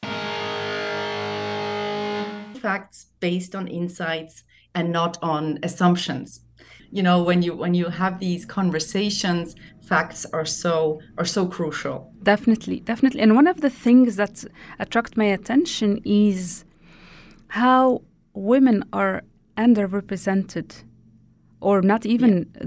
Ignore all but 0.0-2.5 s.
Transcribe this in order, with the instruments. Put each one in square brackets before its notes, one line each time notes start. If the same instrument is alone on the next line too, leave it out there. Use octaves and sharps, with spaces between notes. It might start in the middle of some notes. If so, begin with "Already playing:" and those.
[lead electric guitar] G#3 A#4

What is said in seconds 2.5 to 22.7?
facts, based on insights, and not on assumptions. You know, when you when you have these conversations, facts are so are so crucial. Definitely, definitely. And one of the things that attract my attention is how women are underrepresented or not even yeah.